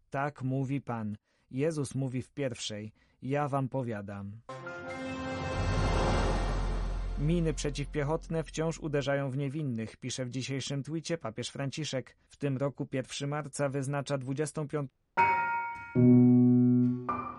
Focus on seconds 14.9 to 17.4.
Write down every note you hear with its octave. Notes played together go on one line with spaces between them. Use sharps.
A#5 F6 C#7 D#7
B2
D6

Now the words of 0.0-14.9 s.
Tak mówi Pan. Jezus mówi w pierwszej. Ja wam powiadam. Miny przeciwpiechotne wciąż uderzają w niewinnych, pisze w dzisiejszym twicie papież Franciszek. W tym roku 1 marca wyznacza 25.